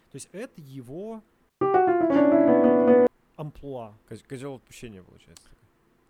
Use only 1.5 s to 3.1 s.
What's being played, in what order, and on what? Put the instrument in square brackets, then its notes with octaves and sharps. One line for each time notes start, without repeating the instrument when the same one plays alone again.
[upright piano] G4
F#4
F4
E4
C#4
D4
E4
B3
B3
B3